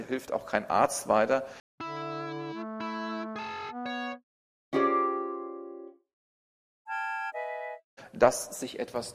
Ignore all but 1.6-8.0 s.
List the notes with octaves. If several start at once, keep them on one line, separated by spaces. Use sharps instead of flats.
D3 E4
A3
E4
G#4 A5
B3
C#5
C#4 F4 G4 G#4 C5 D5
G5 A5 F6 G#6
B4 D#5 E5 G#5